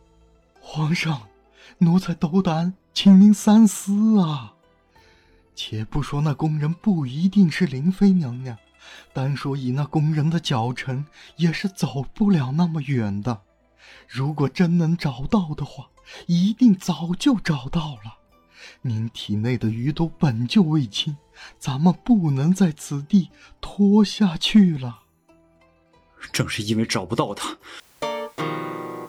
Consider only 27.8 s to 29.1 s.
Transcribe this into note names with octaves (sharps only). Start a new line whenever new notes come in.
A#3 A4 D5
B2 D#3 F3 G3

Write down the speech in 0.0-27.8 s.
皇上，奴才斗胆，请您三思啊！且不说那工人不一定是灵妃娘娘，单说以那工人的脚程，也是走不了那么远的。如果真能找到的话，一定早就找到了。您体内的余毒本就未清。”咱们不能在此地拖下去了。正是因为找不到他，